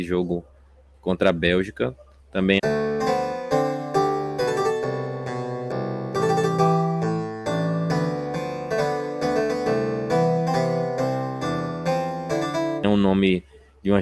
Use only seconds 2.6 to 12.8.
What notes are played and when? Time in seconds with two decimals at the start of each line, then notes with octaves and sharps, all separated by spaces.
2.63 D2 A3
3.00 C4
3.07 F3 B3
3.51 D3 C4
3.94 D2 G4
4.39 B2 B4
4.48 A4
4.57 G4
4.65 A4
4.83 C2
5.26 B2
5.71 C2
6.15 A1 G4
6.22 A4
6.29 G4
6.37 A4
6.44 G4
6.59 E3 G4
7.02 A2
7.46 A1 D4
7.90 D2 B3
8.34 F3
8.71 A3
8.78 D3 B3
9.22 D2 B3
9.36 A3
9.50 B3
9.66 C2 A3
10.10 E3 B3
10.47 C4
10.54 C3 B3
10.98 C2 C4
11.42 E2 D4
11.86 F3 C4
12.30 D3 E4
12.42 D4
12.54 E4